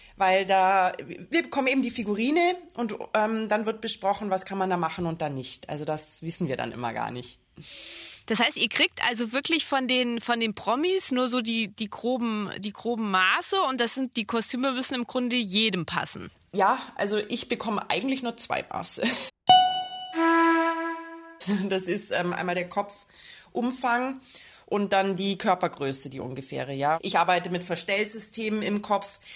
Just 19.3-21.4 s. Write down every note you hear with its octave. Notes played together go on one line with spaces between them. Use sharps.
F#5
E4